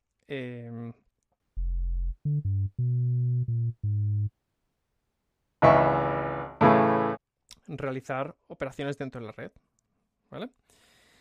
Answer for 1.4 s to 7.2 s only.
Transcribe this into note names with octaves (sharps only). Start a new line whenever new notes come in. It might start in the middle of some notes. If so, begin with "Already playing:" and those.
F1
D3
G2
B2
A#2
G#2
G#1 C#2 E3 E5 C#6
A2 C#3 E3 A3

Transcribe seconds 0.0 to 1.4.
em,